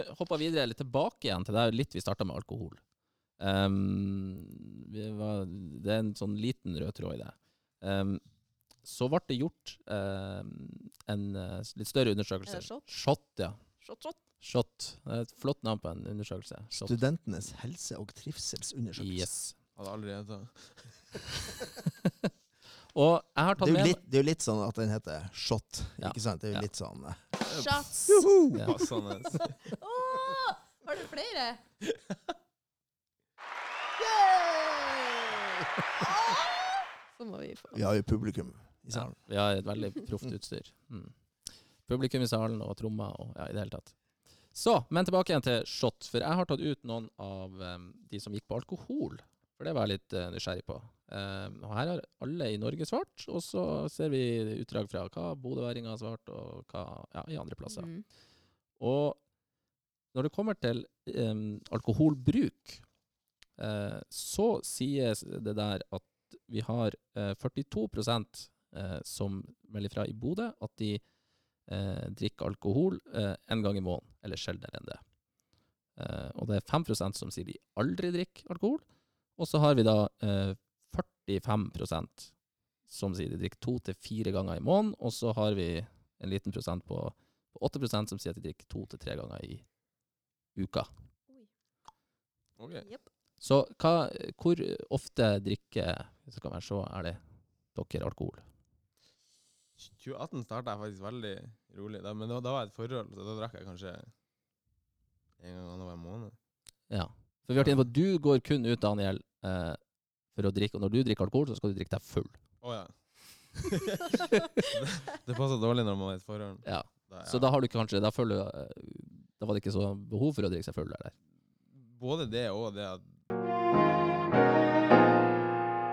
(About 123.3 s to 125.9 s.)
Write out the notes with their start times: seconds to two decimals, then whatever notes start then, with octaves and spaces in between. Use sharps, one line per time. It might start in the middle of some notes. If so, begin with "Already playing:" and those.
Already playing: A#2 F#3 A#3
123.42 F4
123.72 F2 D#3 G#3 D#4
124.32 B2 G#3 C#4 D#4 F#4 A#4
124.90 A#2 F3 B3 F4 G#4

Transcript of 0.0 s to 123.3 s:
hopper videre litt tilbake igjen til der litt vi starta med alkohol. Um, vi var, det er en sånn liten rød tråd i det. Ehm, så ble det gjort eh, en eh, litt større undersøkelse. Er shot? Shot, ja. Shot, shot. Shot. Det er et flott navn på en undersøkelse. Shot. Studentenes helse- og trivselsundersøkelse. Yes. hadde allerede Og jeg har Det er, jo med litt, det er jo litt sånn at den heter shot, Ja. ikke sant? Det er jo Ja. litt sånn eh, Shots! Ja. passende. oh, har du flere? Så må vi få. Vi har jo publikum i Ja, vi har et veldig proft utstyr. Mm. Publikum i salen og trommer og ja, i det hele tatt. Så, men tilbake igjen til shot. For jeg har tatt ut noen av um, de som gikk på alkohol. For det var jeg litt uh, nysgjerrig på. Um, og her har alle i Norge svart, og så ser vi utdrag fra hva bodøværinger har svart, og hva ja, i andre plasser. Mm. Og når det kommer til um, alkoholbruk, uh, så sies det der at vi har uh, 42 eh, som melder fra i Bodø at de eh, drikker alkohol eh, en gang i måneden, eller sjeldnere enn det. Eh, og det er 5% som sier de aldri drikker alkohol. Og så har vi da eh, 45% som sier de drikker to til fire ganger i måneden. Og så har vi en liten prosent på, på 8 som sier at de drikker to til tre ganger i uka. Okay. Yep. Så hva, hvor ofte drikker hvis det kan være så ærlig, dere alkohol? 2018 starta jeg faktisk veldig rolig, da, men da, da var jeg i et forhold, så da drakk jeg kanskje en gang annenhver måned. Ja. For vi har vært inne på at du går kun ut, Daniel, eh, for å drikke. Og når du drikker alkohol, så skal du drikke deg full. Å ja. det, det passer dårlig når man er i et forhold. Ja. Da, ja. Så da har du kanskje Da føler du eh, Da var det ikke så behov for å drikke seg full, eller? Både det og det at